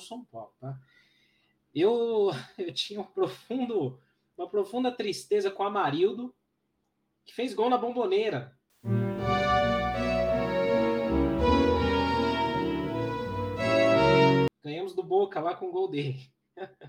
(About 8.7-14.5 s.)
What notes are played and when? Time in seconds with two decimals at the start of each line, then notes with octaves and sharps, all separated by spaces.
8.86 A#1 A#2 G3
9.22 C#2 B2 G3 D5 F#5
9.58 B1 A#2 A#3
9.95 B1 B2 F#3 B3 C#5 E5
10.32 C#2 B2 F#3 C#4 E4 A#4 C#5
10.69 B2 A#3 C#4 E4
11.05 C#2 C#3 G3 C#4 E4
11.41 E2 B2 A#3 C#4 B4
11.78 B2 G3 C#4 A#4
12.14 B2 A#3 C#4 E4
12.50 D2 D3 F#3 C#4 E4
12.87 A#1 A#2 A#3 C#4 B4
13.24 G2 E3 A#3
13.60 A#2 G3 C#4 E4 C#5 E5
13.97 C#2 C#3 F#3 A#4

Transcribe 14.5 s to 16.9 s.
Ganhamos do Boca lá com o gol dele.